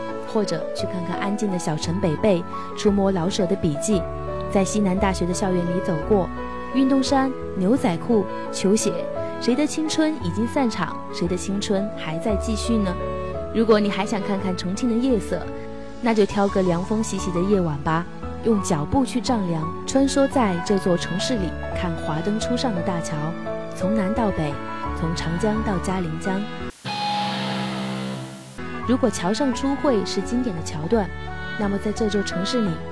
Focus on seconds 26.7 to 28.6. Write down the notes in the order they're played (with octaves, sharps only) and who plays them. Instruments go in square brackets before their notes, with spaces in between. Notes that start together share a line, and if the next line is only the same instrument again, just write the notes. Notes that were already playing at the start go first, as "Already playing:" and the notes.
[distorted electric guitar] C2 G#5